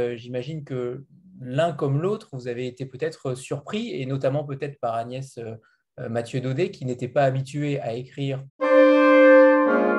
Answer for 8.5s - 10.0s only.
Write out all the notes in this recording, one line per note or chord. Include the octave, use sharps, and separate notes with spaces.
D4 C5
G#3 A#3 C#4 F4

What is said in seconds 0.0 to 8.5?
J'imagine que l'un comme l'autre, vous avez été peut-être surpris, et notamment peut-être par Agnès Mathieu Daudet, qui n'était pas habituée à écrire